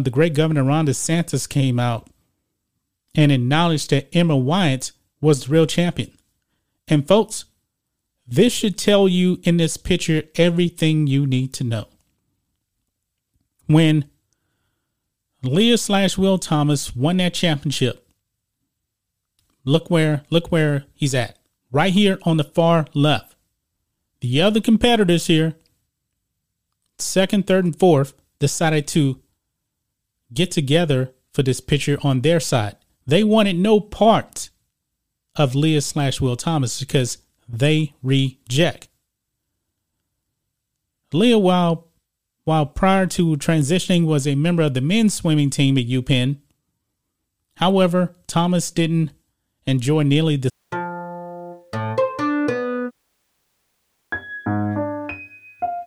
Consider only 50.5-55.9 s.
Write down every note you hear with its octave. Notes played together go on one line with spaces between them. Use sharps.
F3
A2
C5
D4
B3
G#6
G#2
D4
D#7
F5